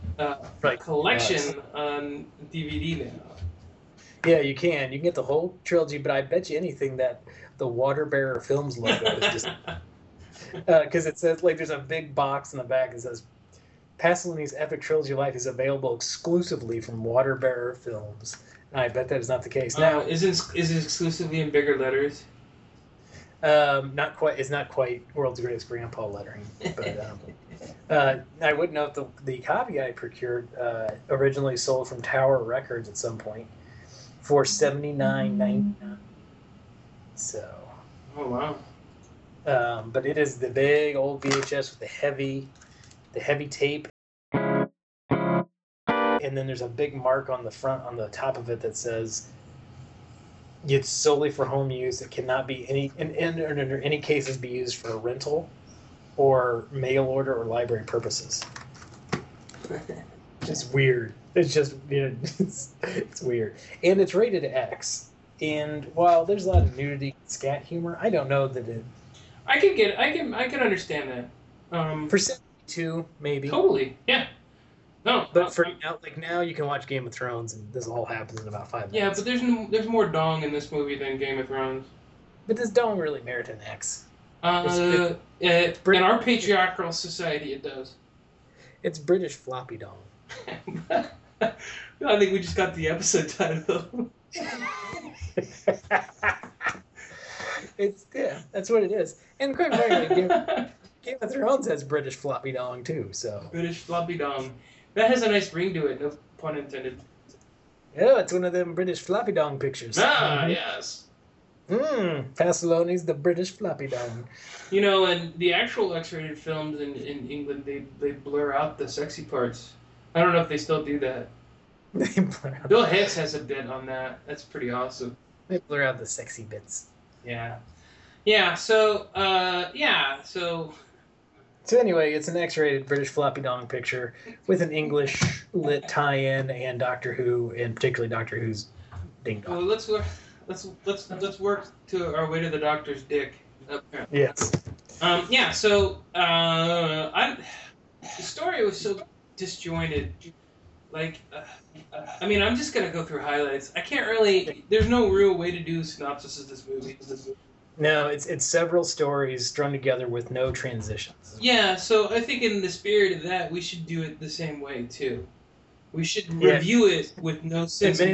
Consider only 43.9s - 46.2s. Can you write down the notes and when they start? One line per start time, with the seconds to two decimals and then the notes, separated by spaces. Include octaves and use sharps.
44.34 C#3 F3 G#3 C#4 E4
45.11 C#3 F3 G#3 C#4 E4
45.89 A#3 D4 G4 B4 D5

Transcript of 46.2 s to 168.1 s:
and then there's a big mark on the front on the top of it that says it's solely for home use. It cannot be any and, and under any cases be used for a rental or mail order or library purposes. It's weird. It's just you know, it's, it's weird, and it's rated X. And while there's a lot of nudity, and scat humor, I don't know that it I could get, I can, I can understand that. Um, for seventy two maybe. totally, yeah. No, But for now, like now, you can watch Game of Thrones, and this all happens in about five minutes. yeah, but there's no, there's more dong in this movie than Game of Thrones. but this don't really merit an X. Uh, It's- uh, in our patriarchal society, it does. It's British floppy dong. I think we just got the episode title. it's yeah, that's what it is. And quite frankly, Game, Game of Thrones has British floppy dong too. So British floppy dong. That has a nice ring to it. No pun intended. yeah, it's one of them British floppy dong pictures. Ah, yes. Mmm, Pasolini's the British floppy dong. You know, and the actual X-rated films in, in England, they they blur out the sexy parts. I don't know if they still do that. They blur out, Bill Hicks has a bit on that. That's pretty awesome. they blur out the sexy bits. Yeah. Yeah. So, uh, yeah. So, So anyway, it's an X-rated British floppy dong picture with an English lit tie-in and Doctor Who, and particularly Doctor Who's ding dong. well, let's work. Let's let's let's work to our way to the doctor's dick. There. Yes. Um, yeah. So, uh, I the story was so disjointed. Like, uh, uh, I mean, I'm just gonna go through highlights. I can't really. There's no real way to do synopsis of this movie. No, it's it's several stories strung together with no transitions. Yeah, so I think in the spirit of that, we should do it the same way too. We should Yeah. review it with no sense of